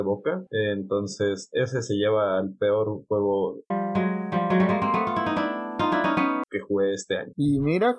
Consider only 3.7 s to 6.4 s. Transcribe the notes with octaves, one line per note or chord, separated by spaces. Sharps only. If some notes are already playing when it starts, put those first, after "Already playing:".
Already playing: F3 G3
F#3 G#3
F3 G3
F#3 G#3
G3 A3
G#3 A#3
A#3 C4
A3 B3
F4
E4
D#4
D4 E4
D#4 F4
D4 E4
C#4 D#4
B3 C#4